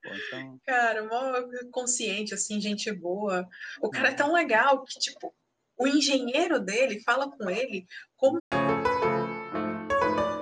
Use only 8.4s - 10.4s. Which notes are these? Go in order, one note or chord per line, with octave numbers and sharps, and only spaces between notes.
C#3 F3 A3 C#4
A4
B4
C#3 F3 A3 A4
G#2 F3 A3
C#5
G#2 F3 A3 B4
D5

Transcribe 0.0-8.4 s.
Pô, então... Cara, mó consciente, assim, gente boa. O cara é tão legal que, tipo, o engenheiro dele fala com ele como uhum.